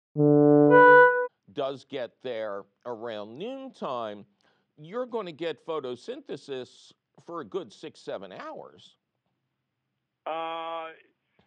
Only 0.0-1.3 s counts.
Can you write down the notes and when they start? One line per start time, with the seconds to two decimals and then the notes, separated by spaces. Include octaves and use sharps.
0.18 D3
0.69 B4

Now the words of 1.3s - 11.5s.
does get there around noontime, you're going to get photosynthesis for a good six, seven hours. Uh,